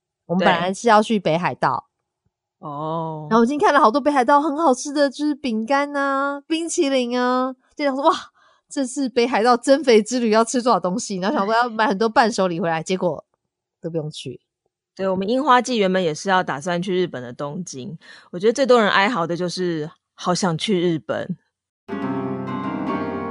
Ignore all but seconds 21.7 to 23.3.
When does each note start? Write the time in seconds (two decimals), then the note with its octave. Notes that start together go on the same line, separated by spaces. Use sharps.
21.88 G2 F3 G#3 C#4
22.02 C3
22.47 B2 C#4 D4 C5
22.63 D#3 E3 F5
22.87 F#2 A#2 D4 G4 F5 C#6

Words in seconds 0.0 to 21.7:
我们本来是要去北海道哦，然后我今天看了好多北海道很好吃的就是饼干啊、冰淇淋啊，就想说哇。这次北海道增肥之旅要吃多少东西？然后想说要买很多伴手礼回来，结果都不用去。对我们樱花季原本也是要打算去日本的东京，我觉得最多人哀嚎的就是好想去日本，